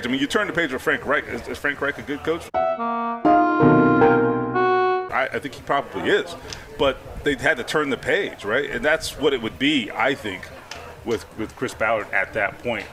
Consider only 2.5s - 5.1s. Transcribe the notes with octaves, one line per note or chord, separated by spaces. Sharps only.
E5 F#5
A#3
D#4 F4 G#4 D#5 F5
B1 C3 D#3 A4 A#4
A#4 G5 G#5
F#4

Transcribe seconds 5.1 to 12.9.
I, I think he probably is, but they had to turn the page, right? And that's what it would be, I think, with with Chris Ballard at that point.